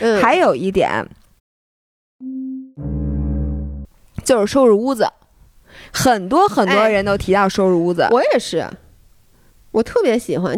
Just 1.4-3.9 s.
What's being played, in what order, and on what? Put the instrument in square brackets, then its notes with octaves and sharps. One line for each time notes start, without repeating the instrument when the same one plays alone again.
[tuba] C4
[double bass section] C#2 [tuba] D3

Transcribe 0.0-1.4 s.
还有一点